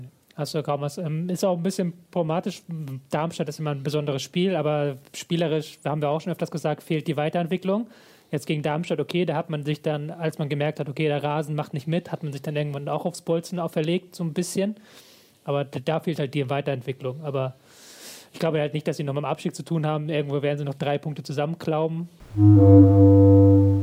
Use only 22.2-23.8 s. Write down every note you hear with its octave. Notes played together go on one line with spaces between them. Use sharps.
G#2
G2
G2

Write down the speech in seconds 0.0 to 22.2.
Hast du kaum was. Ähm, ist auch ein bisschen problematisch. Darmstadt ist immer ein besonderes Spiel, aber spielerisch, haben wir auch schon öfters gesagt, fehlt die Weiterentwicklung. Jetzt gegen Darmstadt, okay, da hat man sich dann, als man gemerkt hat, okay, der Rasen macht nicht mit, hat man sich dann irgendwann auch aufs Bolzen auferlegt, so ein bisschen. Aber da- fehlt halt die Weiterentwicklung. Aber ich glaube halt nicht, dass sie noch mit dem Abstieg zu tun haben. Irgendwo werden sie noch drei Punkte zusammenklauben.